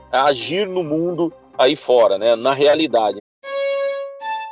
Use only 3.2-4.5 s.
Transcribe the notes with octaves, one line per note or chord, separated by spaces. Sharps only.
C#5
A5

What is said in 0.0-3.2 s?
agir no mundo aí fora, né, na realidade.